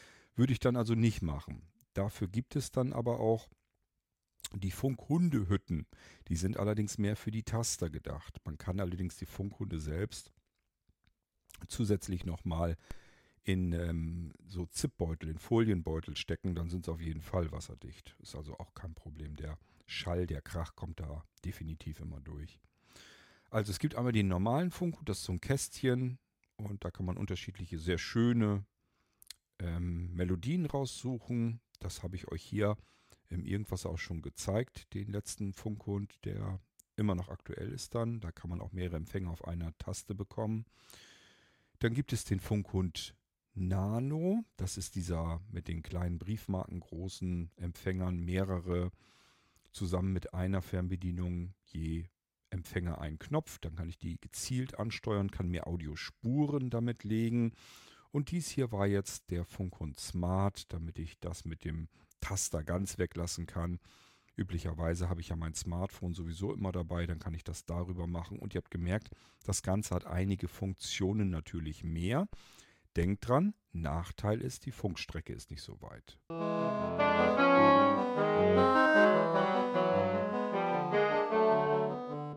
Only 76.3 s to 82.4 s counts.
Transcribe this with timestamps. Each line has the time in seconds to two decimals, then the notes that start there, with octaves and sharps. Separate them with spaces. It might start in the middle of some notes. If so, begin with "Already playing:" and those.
Already playing: E3
76.39 G#3
76.59 C3
76.79 F2
76.98 G#3 D4
77.18 B3
77.37 F3 C#4
77.57 G#2
77.77 G3
77.96 B3
78.16 D#3 G#3
78.36 F#2
78.56 C4
78.75 D#4
78.95 F#3 G#3
79.14 E3
79.33 F#3 G3
79.54 B3
79.73 E3 F#3
79.93 G2
80.13 G#3
80.32 B3
80.51 F3 G3
80.71 D3
80.91 G#3 A#3
81.10 D4
81.30 F#3 A3
81.50 D3
81.70 F#3
81.89 B3
82.08 D3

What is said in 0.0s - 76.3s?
Würde ich dann also nicht machen. Dafür gibt es dann aber auch die Funkhundehütten. Die sind allerdings mehr für die Taster gedacht. Man kann allerdings die Funkhunde selbst zusätzlich nochmal in ähm, so Zipbeutel, in Folienbeutel stecken, dann sind sie auf jeden Fall wasserdicht. Ist also auch kein Problem. Der Schall, der Krach kommt da definitiv immer durch. Also es gibt einmal den normalen Funk, das ist so ein Kästchen und da kann man unterschiedliche, sehr schöne ähm, Melodien raussuchen. Das habe ich euch hier im Irgendwas auch schon gezeigt, den letzten Funkhund, der immer noch aktuell ist dann. Da kann man auch mehrere Empfänger auf einer Taste bekommen. Dann gibt es den Funkhund Nano. Das ist dieser mit den kleinen Briefmarken großen Empfängern, mehrere zusammen mit einer Fernbedienung je Empfänger einen Knopf. Dann kann ich die gezielt ansteuern, kann mir Audiospuren damit legen. Und dies hier war jetzt der Funkhund Smart, damit ich das mit dem Taster ganz weglassen kann. Üblicherweise habe ich ja mein Smartphone sowieso immer dabei, dann kann ich das darüber machen. Und ihr habt gemerkt, das Ganze hat einige Funktionen natürlich mehr. Denkt dran, Nachteil ist, die Funkstrecke ist nicht so weit.